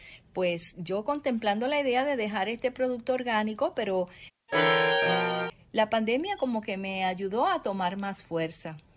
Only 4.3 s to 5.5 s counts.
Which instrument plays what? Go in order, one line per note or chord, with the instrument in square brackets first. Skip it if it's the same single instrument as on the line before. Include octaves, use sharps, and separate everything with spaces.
[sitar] D3 E3 B4 [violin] A#4 G5 [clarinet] C#5
[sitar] B2 F3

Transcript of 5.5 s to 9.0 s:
la pandemia como que me ayudó a tomar más fuerza